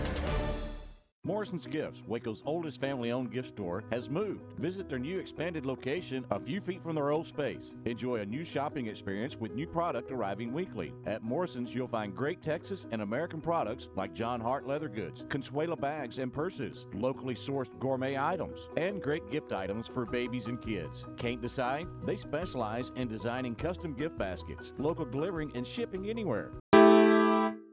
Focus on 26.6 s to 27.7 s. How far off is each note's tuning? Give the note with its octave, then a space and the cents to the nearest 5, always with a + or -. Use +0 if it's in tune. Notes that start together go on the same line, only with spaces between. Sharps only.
A3 -20 E4 +0 G4 +0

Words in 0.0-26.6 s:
Morrison's Gifts, Waco's oldest family owned gift store, has moved. Visit their new expanded location a few feet from their old space. Enjoy a new shopping experience with new product arriving weekly. At Morrison's, you'll find great Texas and American products like Jon Hart leather goods, Consuela bags and purses, locally sourced gourmet items, and great gift items for babies and kids. Can't decide? They specialize in designing custom gift baskets, local delivering and shipping anywhere.